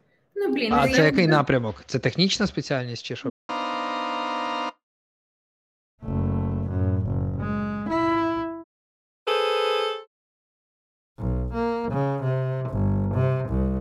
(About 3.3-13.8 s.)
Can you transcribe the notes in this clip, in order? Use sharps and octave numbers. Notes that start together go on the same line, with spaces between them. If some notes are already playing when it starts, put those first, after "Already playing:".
B3 D4 D#4 C5 F5 A#5
F#1 A3
F#2 A2
F#1
G#3
E4
G#4 A4 B4 C5
B1
A#3
C#3
C3
G1
C3
C2